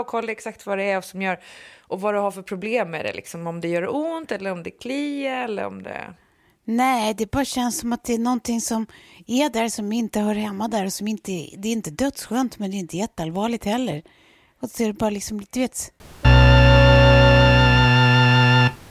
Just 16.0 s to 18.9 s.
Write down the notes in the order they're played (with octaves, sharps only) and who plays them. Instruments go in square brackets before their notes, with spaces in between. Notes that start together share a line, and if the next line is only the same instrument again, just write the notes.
[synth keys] B1 [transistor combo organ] B2 A5 F6 [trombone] C#4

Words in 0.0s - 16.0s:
att kolla exakt vad det är som gör och vad du har för problem med det. Liksom, om det gör ont eller om det kliar eller om det... Nej, det bara känns som att det är någonting som är där som inte hör hemma där. Och som inte, det är inte dödsskönt, men det är inte jätteallvarligt heller. Och så är det bara liksom, du vet,